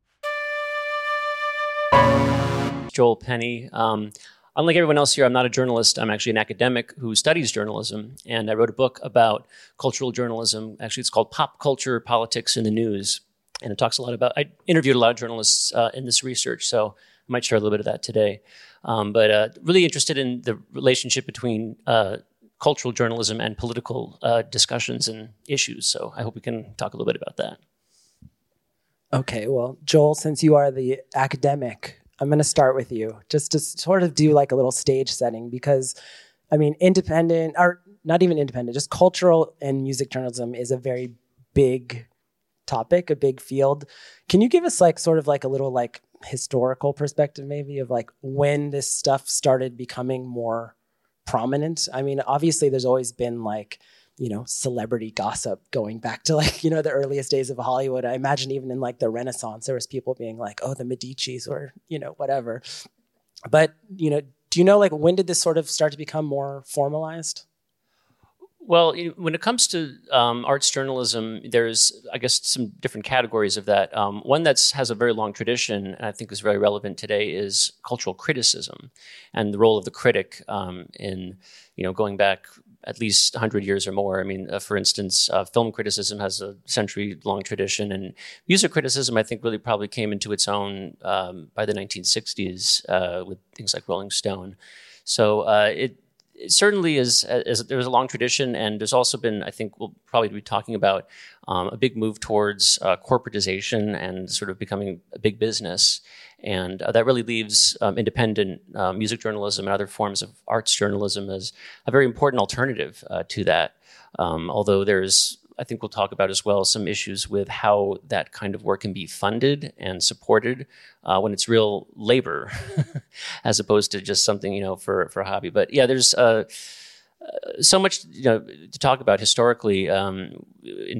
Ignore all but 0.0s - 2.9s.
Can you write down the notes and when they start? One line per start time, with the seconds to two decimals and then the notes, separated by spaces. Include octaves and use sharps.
0.23 D5
1.92 E2 A#2 C#3 C#5 B5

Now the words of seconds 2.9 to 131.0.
Joel Penney. Um, unlike everyone else here, I'm not a journalist. I'm actually an academic who studies journalism. And I wrote a book about cultural journalism. Actually, it's called Pop Culture, Politics, in the News. And it talks a lot about, I interviewed a lot of journalists uh, in this research, so I might share a little bit of that today. Um, but uh, really interested in the relationship between uh, cultural journalism and political uh, discussions and issues. So I hope we can talk a little bit about that. Okay, well, Joel, since you are the academic I'm going to start with you just to sort of do like a little stage setting because, I mean, independent or not even independent, just cultural and music journalism is a very big topic, a big field. Can you give us like sort of like a little like historical perspective maybe of like when this stuff started becoming more prominent? I mean, obviously there's always been like you know celebrity gossip going back to like you know the earliest days of hollywood. I imagine even in like the renaissance there was people being like oh the medicis or you know whatever. But you know do you know like when did this sort of start to become more formalized? Well, when it comes to um, arts journalism, there's, I guess, some different categories of that. Um, one that has a very long tradition, and I think is very relevant today, is cultural criticism and the role of the critic um, in, you know, going back at least 100 years or more. I mean, uh, for instance, uh, film criticism has a century long tradition, and music criticism, I think, really probably came into its own um, by the 1960s uh, with things like Rolling Stone. So uh, it, it, certainly is, is, there's a long tradition, and there's also been, I think, we'll probably be talking about um, a big move towards uh, corporatization and sort of becoming a big business. And uh, that really leaves um, independent uh, music journalism and other forms of arts journalism as a very important alternative uh, to that. Um, although there's, I think we'll talk about as well, some issues with how that kind of work can be funded and supported uh, when it's real labor, as opposed to just something you know for for a hobby. But yeah, there's. Uh, uh, so much you know to talk about historically um, in